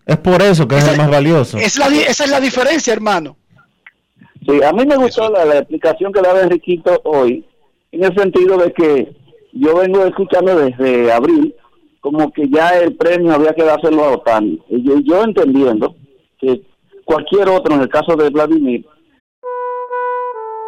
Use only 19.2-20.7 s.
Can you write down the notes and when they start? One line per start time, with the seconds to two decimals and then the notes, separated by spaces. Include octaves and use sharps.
19.45 B4
19.90 B4
20.34 A4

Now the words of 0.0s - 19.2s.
Es por eso que es el más valioso. Es la esa es la diferencia, hermano. Sí, a mí me gustó la, la explicación que daba Enriquito hoy, en el sentido de que yo vengo escuchando desde abril como que ya el premio había que dárselo a Otani. Y yo, yo entendiendo que cualquier otro, en el caso de Vladimir,